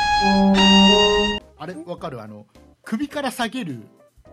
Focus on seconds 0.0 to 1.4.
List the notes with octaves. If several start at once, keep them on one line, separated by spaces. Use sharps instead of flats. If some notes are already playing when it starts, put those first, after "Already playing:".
Already playing: G#5
G3
G3 A#5
G#3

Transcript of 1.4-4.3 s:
あれわかる？あの、首から下げる、